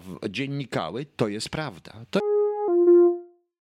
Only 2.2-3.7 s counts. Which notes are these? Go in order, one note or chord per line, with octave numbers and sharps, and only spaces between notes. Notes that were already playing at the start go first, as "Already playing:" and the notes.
Already playing: G#4
F4
F4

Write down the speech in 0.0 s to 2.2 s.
w Dziennikały, to jest prawda. To